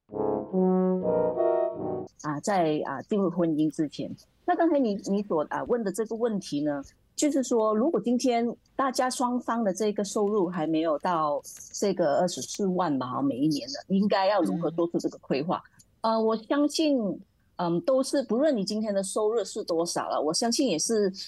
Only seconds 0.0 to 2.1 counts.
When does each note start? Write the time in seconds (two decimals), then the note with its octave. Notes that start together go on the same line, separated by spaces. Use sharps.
0.12 C#2 G#2 G#3 A3
0.53 F#3
1.01 A#1 F2 A#4 B4 D#5
1.35 F4 F#4 A#4 D#5 E5
1.75 B1 G2 D#3 F#4